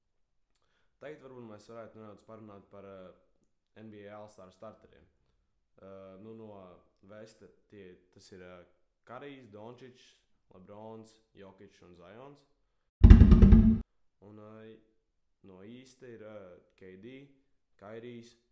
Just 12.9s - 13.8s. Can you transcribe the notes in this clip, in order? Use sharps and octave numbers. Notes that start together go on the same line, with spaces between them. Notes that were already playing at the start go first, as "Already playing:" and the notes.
G#3
A3
G#3
A3
G#3
A3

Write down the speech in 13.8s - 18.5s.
Un no īsta ir KD, Kairijs,